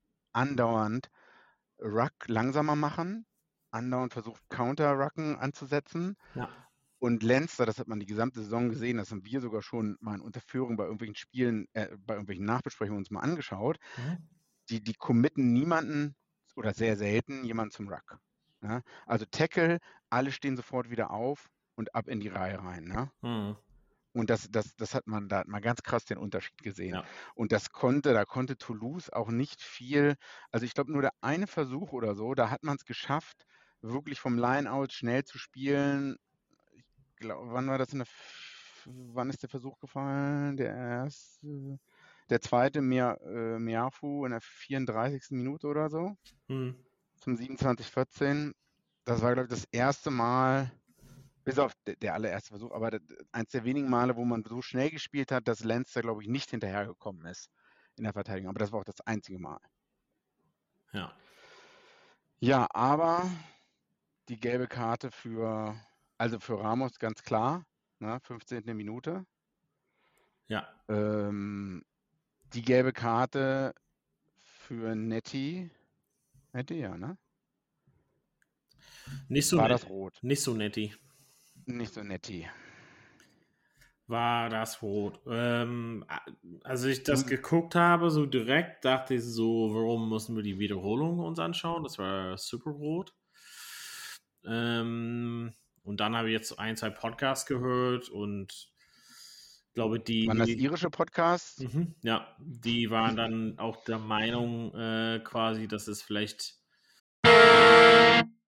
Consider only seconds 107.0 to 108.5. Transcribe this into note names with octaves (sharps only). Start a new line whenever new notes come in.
E3 A3 A#3 A#4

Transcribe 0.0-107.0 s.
andauernd Ruck langsamer machen, andauernd versucht Counter-Rucken anzusetzen. Ja. Und Lenster, das hat man die gesamte Saison gesehen, das haben wir sogar schon mal in Unterführung bei irgendwelchen Spielen, äh, bei irgendwelchen Nachbesprechungen uns mal angeschaut. Mhm. Die, die committen niemanden oder sehr selten jemanden zum Ruck. Ne? Also Tackle, alle stehen sofort wieder auf und ab in die Reihe rein. Ne? Mhm. Und das, das, das hat man, da hat man ganz krass den Unterschied gesehen. Ja. Und das konnte, da konnte Toulouse auch nicht viel, also ich glaube nur der eine Versuch oder so, da hat man es geschafft, wirklich vom Line-Out schnell zu spielen. Glaube, wann war das in der, wann ist der Versuch gefallen? Der erste, der zweite Mia, äh, Miafu in der 34. Minute oder so Mhm. zum 27-14. Das war, glaube ich, das erste Mal, bis auf der, der allererste Versuch, aber das, eins der wenigen Male, wo man so schnell gespielt hat, dass Lenster, glaube ich, nicht hinterhergekommen ist in der Verteidigung. Aber das war auch das einzige Mal. Ja. Ja, aber die gelbe Karte für, also für Ramos ganz klar, ne, 15. Minute. Ja. Ähm, die gelbe Karte für Netti. Netti, ja, ne? Nicht so War nett. das rot? Nicht so netti. Nicht so Netti. War das rot. Ähm, als ich das Mhm. geguckt habe, so direkt, dachte ich so, warum müssen wir die Wiederholung uns anschauen? Das war super rot. Ähm, und dann habe ich jetzt ein, zwei Podcasts gehört und glaube, die. Waren das irische Podcasts? Mhm, ja, die waren dann auch der Meinung äh, quasi, dass es vielleicht